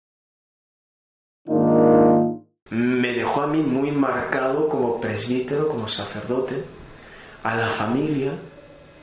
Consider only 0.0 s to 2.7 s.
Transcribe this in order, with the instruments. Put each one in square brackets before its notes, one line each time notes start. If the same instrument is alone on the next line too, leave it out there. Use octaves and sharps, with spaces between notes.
[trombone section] G#2 D#3 A#3 D4 D#4 F4